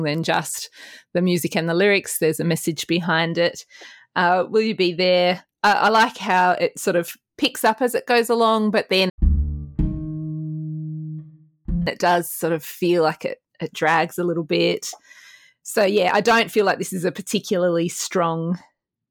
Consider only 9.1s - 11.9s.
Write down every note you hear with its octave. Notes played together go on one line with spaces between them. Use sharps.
D2
D#3
F3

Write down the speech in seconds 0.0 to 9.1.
than just the music and the lyrics. There's a message behind it. Uh, will you be there? I, I like how it sort of picks up as it goes along, but then